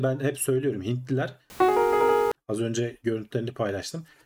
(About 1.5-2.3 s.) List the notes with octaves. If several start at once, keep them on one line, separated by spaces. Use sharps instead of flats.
F#4
G#4
A#4
G#4
A#4
G#4